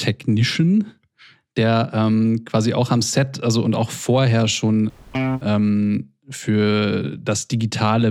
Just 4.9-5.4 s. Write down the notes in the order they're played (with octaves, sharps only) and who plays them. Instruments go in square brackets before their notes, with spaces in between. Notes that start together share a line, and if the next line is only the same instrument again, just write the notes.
[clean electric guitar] C3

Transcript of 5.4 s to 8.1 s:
ähm, für das digitale